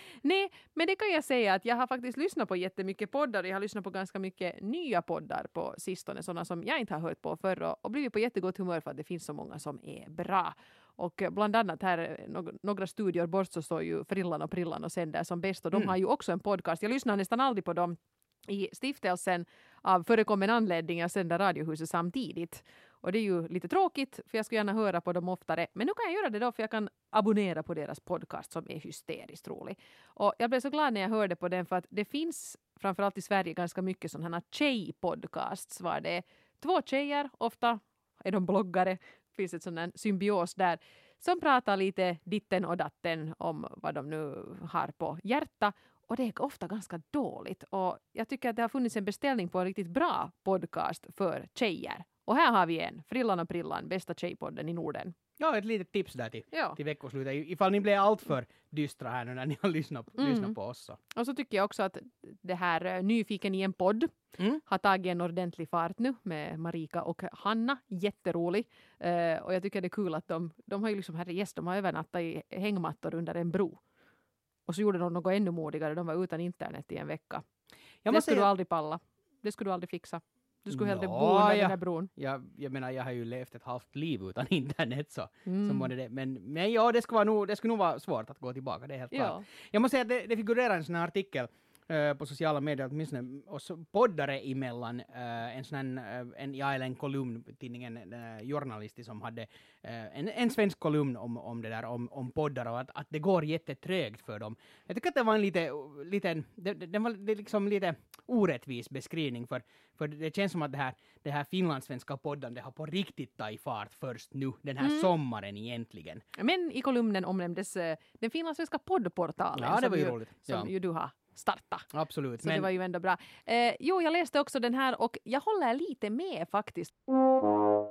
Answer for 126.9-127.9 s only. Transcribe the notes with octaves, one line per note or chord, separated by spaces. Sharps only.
C4
G#2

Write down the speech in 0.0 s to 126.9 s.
Nej, men det kan jag säga att jag har faktiskt lyssnat på jättemycket poddar. Jag har lyssnat på ganska mycket nya poddar på sistone, sådana som jag inte har hört på förr och blivit på jättegott humör för att det finns så många som är bra. Och eh, bland annat här, eh, någ- några studior bort så står ju Frillan och Prillan och sänder som bäst och de Mm. har ju också en podcast. Jag lyssnar nästan aldrig på dem i stiftelsen av förekommen anledning. Jag sänder Radiohuset samtidigt. Och det är ju lite tråkigt, för jag skulle gärna höra på dem oftare. Men nu kan jag göra det då, för jag kan abonnera på deras podcast som är hysteriskt rolig. Och jag blev så glad när jag hörde på den, för att det finns framförallt i Sverige ganska mycket sådana här tjej-podcasts, var det är två tjejer, ofta är de bloggare, finns ett sån symbios där, som pratar lite ditten och datten om vad de nu har på hjärta. Och det är ofta ganska dåligt. Och jag tycker att det har funnits en beställning på en riktigt bra podcast för tjejer. Och här har vi en, Frillan och Prillan, bästa tjejpodden i Norden. Ja, ett litet tips där till, Ja. till veckoslutet. Ifall ni blev alltför dystra här nu när ni har lyssnat, Mm. lyssnat på oss. Så. Och så tycker jag också att det här eh, Nyfiken i en podd Mm. har tagit en ordentlig fart nu med Marika och Hanna. Jätterolig. Eh, och jag tycker det är kul att de, de har ju liksom, herrejes, de har övernattat i hängmattor under en bro. Och så gjorde de något ännu modigare, de var utan internet i en vecka. Jag det skulle du säga, aldrig palla. Det skulle du aldrig fixa. Du skulle hellre Nå, bo under ja. den här bron. jag, jag menar, jag har ju levt ett halvt liv utan internet så, Mm. så det. Men, men ja, det skulle, vara nog, det skulle nog vara svårt att gå tillbaka, det är helt Ja. klart. Jag måste säga att det, det figurerar en sån här artikel eh, på sociala medier, åtminstone oss poddare emellan, uh, en sån här, eh, en, ja, eller en kolumn, tidningen uh, Journalisti som hade eh, en, en svensk kolumn om, om det där, om, om poddar och att, att det går jättetrögt för dem. Jag tycker att det var en lite, lite det, det, det var det liksom lite orättvis beskrivning, för, för det känns som att det här, det här finlandssvenska podden, det har på riktigt tagit fart först nu, den här Mm. sommaren egentligen. Men i kolumnen omnämndes eh, den finlandssvenska poddportalen Ja, det var ju, roligt. som Ja. ju du har startat. Absolut. Så det var ju ändå bra. Eh, jo, jag läste också den här och jag håller lite med faktiskt.